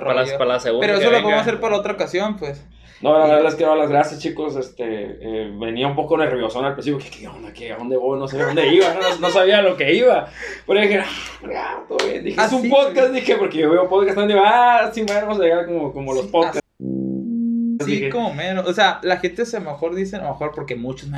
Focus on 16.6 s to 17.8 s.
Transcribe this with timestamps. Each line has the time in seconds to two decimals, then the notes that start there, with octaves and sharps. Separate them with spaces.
16.80 C2
17.24 A#3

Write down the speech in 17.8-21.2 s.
Así dije. como menos. O sea, la gente se a lo mejor dice, a lo mejor porque muchos me